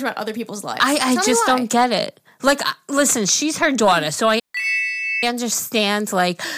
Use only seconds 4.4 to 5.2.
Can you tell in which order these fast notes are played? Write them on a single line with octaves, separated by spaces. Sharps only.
B6 E7 C#7